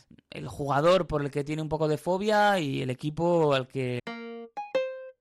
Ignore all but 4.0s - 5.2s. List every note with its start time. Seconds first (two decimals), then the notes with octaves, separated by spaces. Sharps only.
4.07 A#3
4.57 G#5
4.75 C5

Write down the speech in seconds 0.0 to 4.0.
el jugador por el que tiene un poco de fobia y el equipo al que